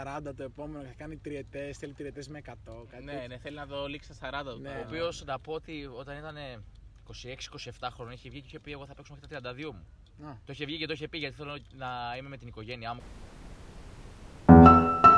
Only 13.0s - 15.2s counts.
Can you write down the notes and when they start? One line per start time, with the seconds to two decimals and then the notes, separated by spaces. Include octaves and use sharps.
14.49 E2
14.66 E6
15.04 E6